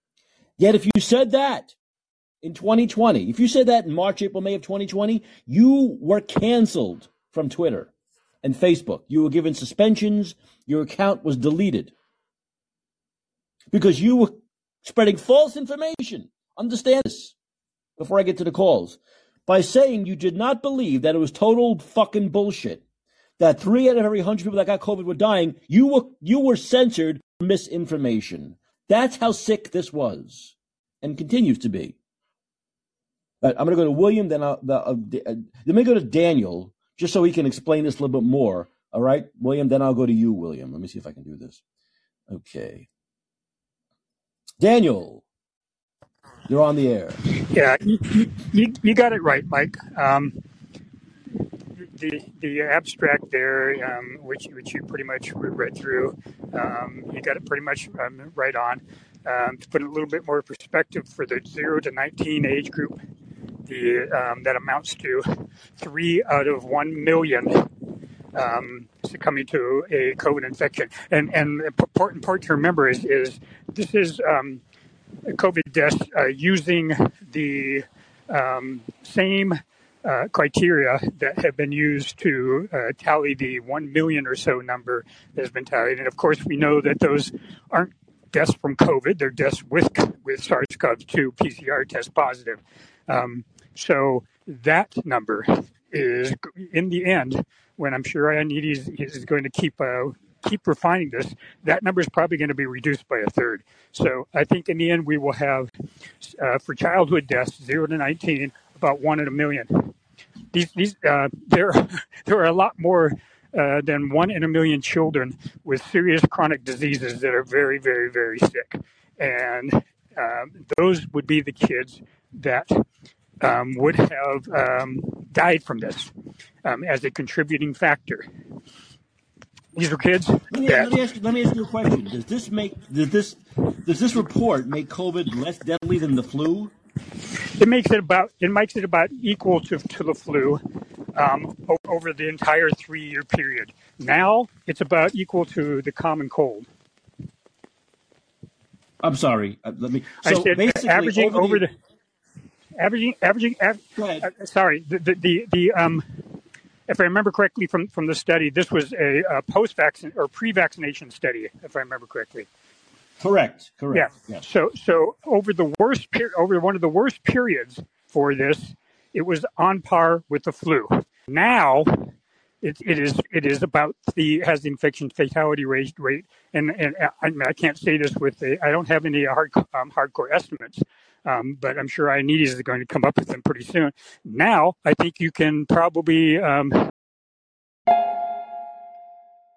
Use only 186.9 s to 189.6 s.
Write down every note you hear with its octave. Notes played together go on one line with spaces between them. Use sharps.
F5 G#5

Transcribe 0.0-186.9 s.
Yet if you said that in 2020. If you said that in March, April, May of 2020, you were canceled from Twitter and Facebook. You were given suspensions. Your account was deleted because you were spreading false information. Understand this before I get to the calls. By saying you did not believe that it was total fucking bullshit, that three out of every hundred people that got COVID were dying, you were, you were censored for misinformation. That's how sick this was. and continues to be. But I'm going to go to William, then I'll, uh, let me go to Daniel, just so he can explain this a little bit more. All right, William, then I'll go to you, William. Let me see if I can do this. Okay. Daniel, you're on the air. Yeah, you, you, you got it right, Mike. Um, the the abstract there, um, which which you pretty much read through, um, you got it pretty much um, right on. Um, to put a little bit more perspective for the zero to nineteen age group, the um, that amounts to three out of one million um, succumbing to a COVID infection. And and important part to remember is is this is um, COVID deaths uh, using the um, same uh, criteria that have been used to uh, tally the 1 million or so number that has been tallied. And of course, we know that those aren't deaths from COVID, they're deaths with, with SARS CoV 2 PCR test positive. Um, so that number is, in the end, when I'm sure Ioannidis is going to keep uh, keep refining this, that number is probably going to be reduced by a third. So I think in the end we will have uh, for childhood deaths zero to 19 about one in a million. These these uh, there there are a lot more. Uh, than one in a million children with serious chronic diseases that are very, very, very sick. And um, those would be the kids that um, would have um, died from this um, as a contributing factor. These are kids. Let me, let me, ask, let me ask you a question. Does this make does this does this report make COVID less deadly than the flu? It makes it about it makes it about equal to, to the flu um, over the entire three year period. Now it's about equal to the common cold. I'm sorry. Uh, let me. So I said basically, averaging over, over the, the, averaging averaging. Av, uh, sorry, the the the, the um if I remember correctly from, from the study, this was a, a post vaccine or pre vaccination study, if I remember correctly. Correct. Correct. Yeah. yeah. So so over the worst period, over one of the worst periods for this, it was on par with the flu. Now, it, it is it is about the has the infection fatality rate rate, and and I, I can't say this with the I don't have any hard um, hardcore estimates, um, but I'm sure Ioannidis is going to come up with them pretty soon. Now, I think you can probably um,